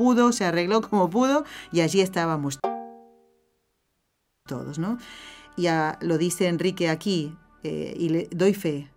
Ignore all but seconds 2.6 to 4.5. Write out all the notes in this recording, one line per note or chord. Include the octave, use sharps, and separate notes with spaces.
A#3 G4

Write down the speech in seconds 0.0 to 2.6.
pudo, se arregló como pudo y allí estábamos